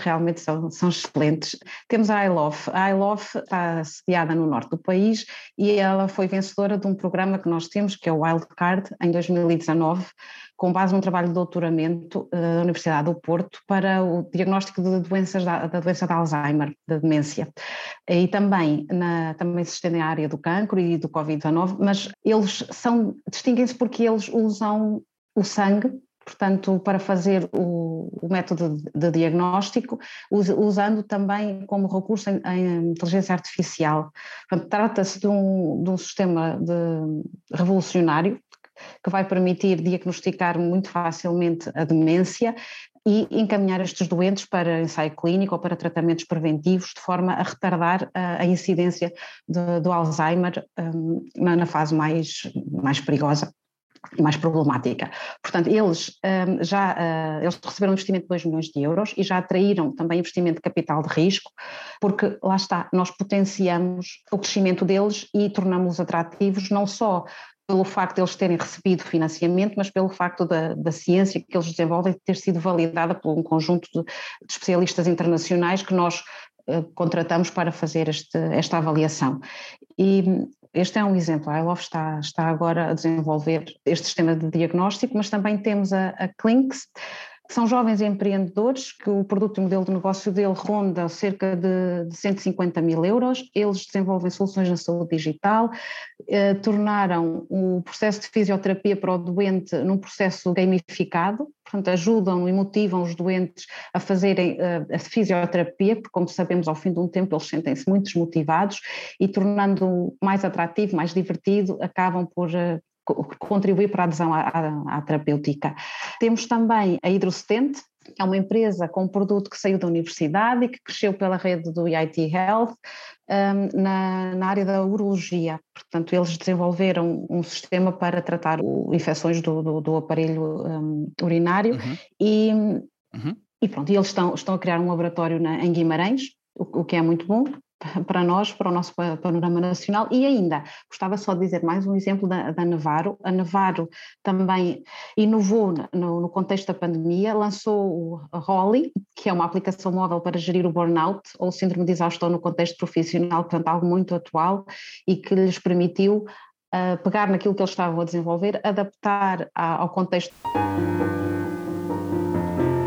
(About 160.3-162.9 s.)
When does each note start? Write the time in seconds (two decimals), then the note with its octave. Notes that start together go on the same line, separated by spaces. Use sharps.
160.45 A#5
160.55 G2 G#5
160.77 F3
161.00 G2
161.23 F3
161.44 G2
161.68 F3
161.89 G2 A#5
162.12 F3
162.34 F2
162.57 C3 F3